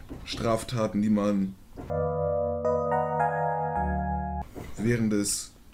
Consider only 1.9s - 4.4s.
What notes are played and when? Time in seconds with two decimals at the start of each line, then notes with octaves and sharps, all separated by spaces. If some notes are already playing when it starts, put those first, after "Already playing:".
Already playing: F2 D#3 A#3 B4 D5 D#5 F5
2.65 B4 D#5
2.92 F#5 A#5
3.20 F5 G#5
3.76 D2 D3 F#3 F5 G#5